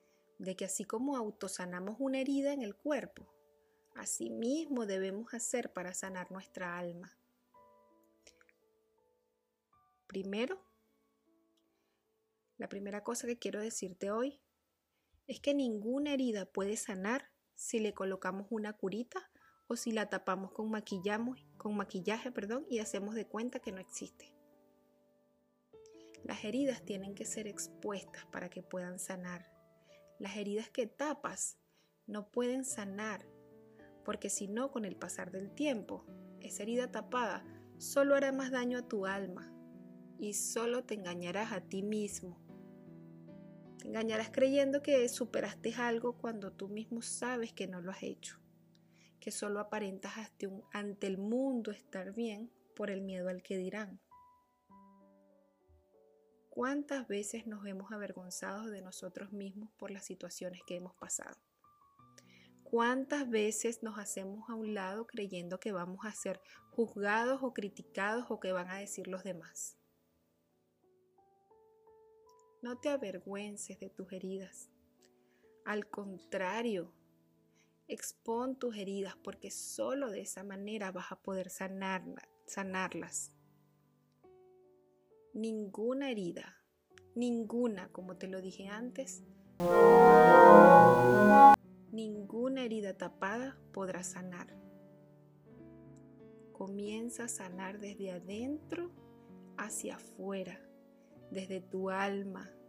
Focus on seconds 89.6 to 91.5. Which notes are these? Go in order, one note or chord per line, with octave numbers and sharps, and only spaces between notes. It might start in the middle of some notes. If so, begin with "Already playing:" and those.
Already playing: F3
G#3 A#4
B3
D#4
F3
G#3 B4
C#4
B2
B2
G#3
C#4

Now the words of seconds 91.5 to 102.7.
ninguna herida tapada podrá sanar. Comienza a sanar desde adentro hacia afuera, desde tu alma,